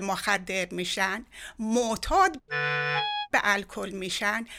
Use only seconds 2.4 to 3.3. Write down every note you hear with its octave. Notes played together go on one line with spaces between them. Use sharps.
D3 B4 A6
G#5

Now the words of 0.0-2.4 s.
مخدر میشن معتاد